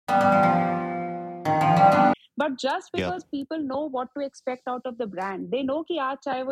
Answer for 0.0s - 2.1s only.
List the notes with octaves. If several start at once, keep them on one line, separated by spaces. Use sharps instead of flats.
G3 B3
G3
F3
F3
D#3
F3
G3
B3 D4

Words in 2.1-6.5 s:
But just because yeah. people know what to expect out of the brand, they know कि आज चाहे वो